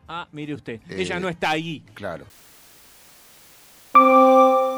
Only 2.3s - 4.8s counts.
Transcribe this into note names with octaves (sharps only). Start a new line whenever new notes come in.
C4 D6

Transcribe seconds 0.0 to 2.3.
Ah, mire usted, Eh, ella no está ahí. Claro,